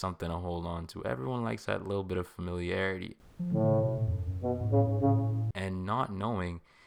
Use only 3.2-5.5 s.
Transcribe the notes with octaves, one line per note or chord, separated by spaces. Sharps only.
F3
A2 D3
D3
C#3
B2
A2
F2
F#2
F#2
B2
G#2
A2 C#3
G#2
A2 C#3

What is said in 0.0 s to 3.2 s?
something to hold on to. Everyone likes that little bit of familiarity